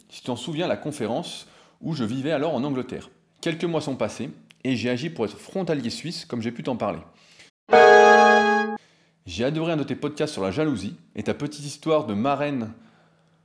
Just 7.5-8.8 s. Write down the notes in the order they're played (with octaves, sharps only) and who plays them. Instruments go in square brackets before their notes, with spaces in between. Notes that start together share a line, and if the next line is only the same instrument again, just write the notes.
[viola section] A3 G#4 G#5 [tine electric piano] A#4 D#5 F#5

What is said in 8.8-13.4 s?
J'ai adoré un de tes podcasts sur la jalousie et ta petite histoire de marraine,